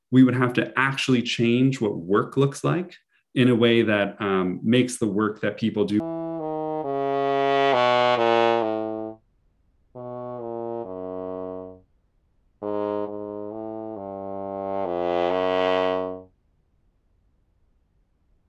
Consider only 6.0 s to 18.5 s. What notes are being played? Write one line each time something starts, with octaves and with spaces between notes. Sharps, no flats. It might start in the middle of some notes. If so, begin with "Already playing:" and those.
Already playing: E3
D#3
C#3
B2
A#2
A2
B2
A#2
F#2
G#2
G#2
A2
G2
F2
F#2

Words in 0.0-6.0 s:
we would have to actually change what work looks like in a way that um, makes the work that people do